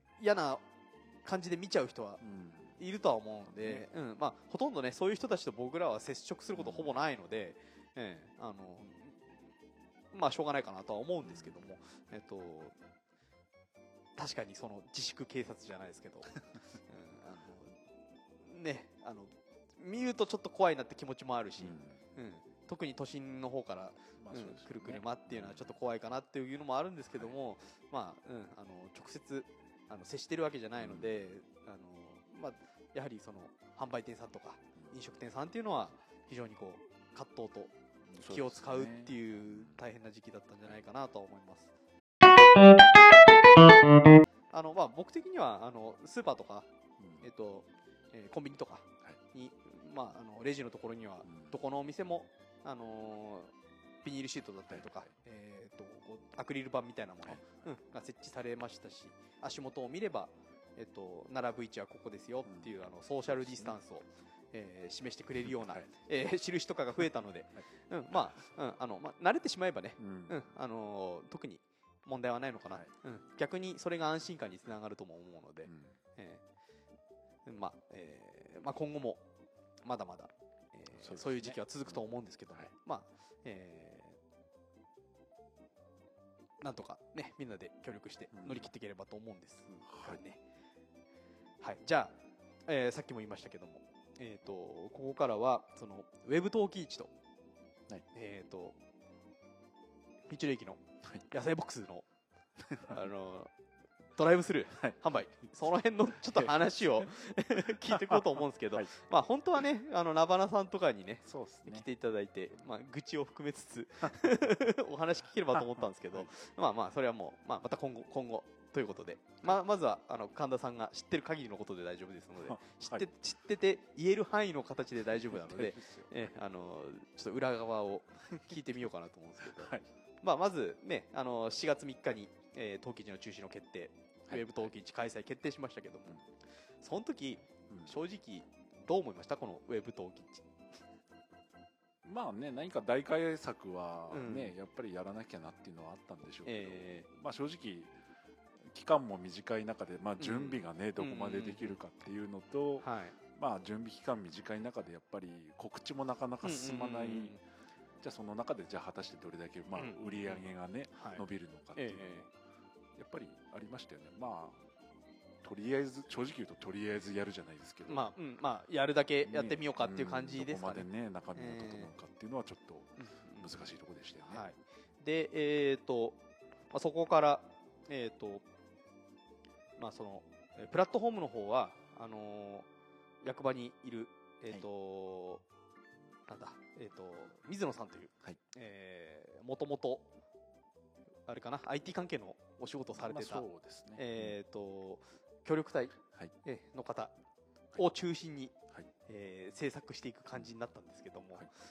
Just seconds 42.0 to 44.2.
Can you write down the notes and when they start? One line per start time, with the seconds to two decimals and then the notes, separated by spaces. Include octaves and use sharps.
42.23 F#4
42.38 B4
42.56 G3
42.79 G5
42.95 G#4
43.12 E5
43.28 A4
43.44 B4
43.57 E3
43.69 A4
43.83 D3
44.06 D#3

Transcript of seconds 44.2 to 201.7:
あのまあ、僕的にはあのスーパーとか、えっとえーコンビニとかに、まあ、あのレジのところにはうん。どこのお店も、あのービニールシートだったりとか、はいえー、とアクリル板みたいなもの、が設置されましたし足元を見れば、えっと並ぶ位置はここですよっていう、あのソーシャルディスタンスを、えー示してくれるような、はい。えー印とかが増えたので、うんまあうんあのまあ、慣れてしまえばね、うん。うんあのー特に問題はないのかな、はい。うん、逆にそれが安心感につながるとも思うので、うん。えーまあえーまあ、今後もまだまだ、えーそうね。そういう時期は続くと思うんですけども、はい。まあえーなんとか、ね、みんなで協力してうん。乗り切っていければと思うんです、はい。ねはい、じゃあ、えーさっきも言いましたけども、えー、とここからはそのウェブ陶器市と,、はい。えー、と道の駅のはい。野菜ボックスのあのドライブスルーはい。販売、その辺のちょっと話を聞いていこうと思うんですけど、はい。まあ本当はね、あの、ナバナさんとかにね、ね。来ていただいて、まあ愚痴を含めつつ、お話聞ければと思ったんですけど、はい。まあまあ、それはもう、まあまた今後、今後、ということで、まあ、まずは、あの、神田さんが知ってる限りのことで大丈夫ですので、知って、知ってて言える範囲の形で大丈夫なので、えあのちょっと裏側を聞いてみようかなと思うんですけど、はい。まあ、まずねあの4月3日に、えー、陶器市の中止の決定、はい。ウェブ陶器市開催決定しましたけども、うん。その時うん。正直どう思いました？このウェブ陶器市。まあね何か大改策はうん。ね、やっぱりやらなきゃなっていうのはあったんでしょうけど、えまあ正直期間も短い中で、まあ、準備がね、どこまでできるかっていうのと、ーはい。まあ準備期間短い中でやっぱり告知もなかなか進まない、うんうんうん。じゃあその中でじゃあ果たしてどれだけ、まあ、うん。売り上げがね、はい。伸びるのかっていうのは、えやっぱりありましたよね。まあとりあえず正直言うととりあえずやるじゃないですけど。まあ、うん、まあやるだけやってみようかっていう感じですかね。うん。どこまでね中身が整うかっていうのはちょっとうんうん難しいところでしたよね、はい、で、えーとまあ、そこから、えーとまあ、そのえープラットフォームの方はあのー役場にいる、えーとなんだえー、と水野さんという、はい。えーもともと あれかな IT 関係のお仕事をされてた、まあね、えー、と 協力隊の方を中心に、はい。えー制作していく感じになったんですけども、はい。